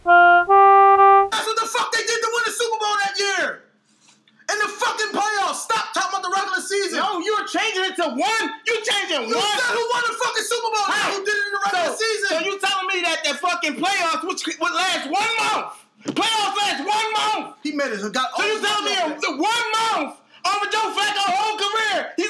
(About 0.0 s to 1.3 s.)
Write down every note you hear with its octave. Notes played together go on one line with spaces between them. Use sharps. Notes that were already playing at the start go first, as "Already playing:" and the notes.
F4
G4
G4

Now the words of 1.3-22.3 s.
That's what the fuck they did to win the Super Bowl that year. In the fucking playoffs. Stop talking about the regular season. No, you're changing it to one. You changing You one. said who won the fucking Super Bowl? How? Who did it in the regular so, season? So you telling me that the fucking playoffs which would last one month? Playoffs last one month. he made it. Got So you telling me in the one month over Joe Flacco's whole career, he's